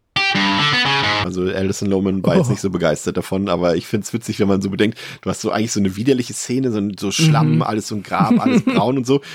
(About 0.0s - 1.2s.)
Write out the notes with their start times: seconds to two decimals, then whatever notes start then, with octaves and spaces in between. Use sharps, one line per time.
0.17 G4
0.36 G2
0.59 D3
0.74 B3
0.86 C#3
1.03 G#2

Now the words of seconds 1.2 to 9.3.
Also Alison Lohman war oh. jetzt nicht so begeistert davon, aber ich finde es witzig, wenn man so bedenkt, du hast so eigentlich so eine widerliche Szene, so, so Schlamm, mhm. alles so ein Grab, alles braun und so.